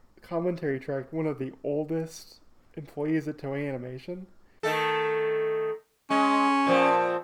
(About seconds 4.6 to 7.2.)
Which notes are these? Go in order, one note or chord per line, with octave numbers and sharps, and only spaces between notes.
D#3 A3 A4
G#3 C#4
A#2 F3 C4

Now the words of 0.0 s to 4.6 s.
commentary track one of the oldest employees at Toei Animation,